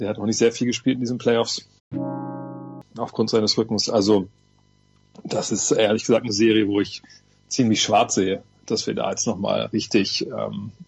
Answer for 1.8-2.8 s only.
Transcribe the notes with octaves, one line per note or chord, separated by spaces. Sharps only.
C3 F#3 C#4 D#4 E4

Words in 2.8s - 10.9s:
aufgrund seines Rückens. Also das ist ehrlich gesagt eine Serie, wo ich ziemlich schwarz sehe dass wir da jetzt nochmal richtig, ähm,